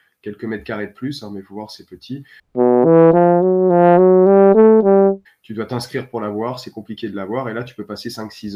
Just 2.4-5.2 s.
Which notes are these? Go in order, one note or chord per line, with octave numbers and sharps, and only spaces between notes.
B2
E3
F3
F#3
F3
F#3
G3
A3
G3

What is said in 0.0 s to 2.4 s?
quelques mètres carrés de plus, hein, mais il faut voir, c'est petit.